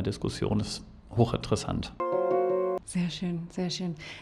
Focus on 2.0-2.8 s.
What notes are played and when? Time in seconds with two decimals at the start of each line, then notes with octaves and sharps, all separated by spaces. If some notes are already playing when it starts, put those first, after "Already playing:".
Already playing: A#3 F4 C5
2.12 F#3
2.31 A#3 F#4
2.49 F#3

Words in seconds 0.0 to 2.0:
Diskussion. Das hochinteressant.